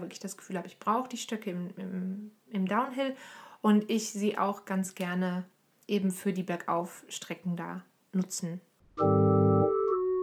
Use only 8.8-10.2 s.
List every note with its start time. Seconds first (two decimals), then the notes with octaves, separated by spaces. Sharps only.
8.98 G#2 D#3 G3 C4 G4 A4
9.88 F#4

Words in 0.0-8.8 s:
wirklich das Gefühl habe, ich brauche die Stöcke im, im, im Downhill und ich sie auch ganz gerne eben für die Bergaufstrecken da nutzen